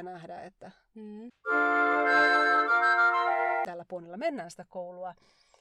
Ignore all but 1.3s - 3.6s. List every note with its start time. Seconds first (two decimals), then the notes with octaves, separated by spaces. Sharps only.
1.45 D4 F4 A4 C5 D6 F6
2.05 E6 G6
2.65 F4 A#4 D6 F6
2.80 E6 G6
2.95 D6 F6
3.10 C6 E6
3.25 E5 G5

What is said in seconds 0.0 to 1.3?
nähdä, että mm.